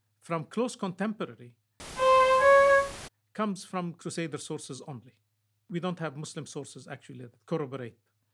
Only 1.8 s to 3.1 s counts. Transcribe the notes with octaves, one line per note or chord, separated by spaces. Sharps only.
C5
C#5